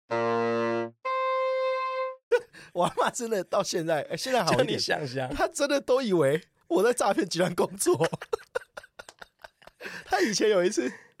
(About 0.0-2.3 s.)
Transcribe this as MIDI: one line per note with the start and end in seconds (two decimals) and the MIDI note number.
0.11 0.83 46
1.05 2.10 72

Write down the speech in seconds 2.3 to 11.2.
我阿妈真的到现在，哎，现在好一点。想想，他真的都以为我在诈骗集团工作。他以前有一次。